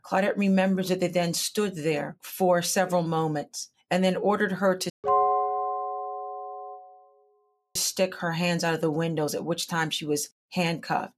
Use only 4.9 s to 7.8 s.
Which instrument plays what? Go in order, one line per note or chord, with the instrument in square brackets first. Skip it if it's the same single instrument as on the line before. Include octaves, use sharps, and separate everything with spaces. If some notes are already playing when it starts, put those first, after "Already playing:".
[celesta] G#4 C#5 F#5 C6